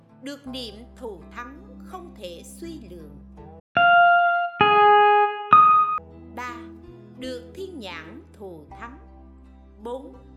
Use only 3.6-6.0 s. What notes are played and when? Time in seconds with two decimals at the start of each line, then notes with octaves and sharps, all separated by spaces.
3.77 F5
4.61 G#4
5.53 D#6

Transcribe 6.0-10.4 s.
ba, được thiên nhãn thù thắng. Bốn,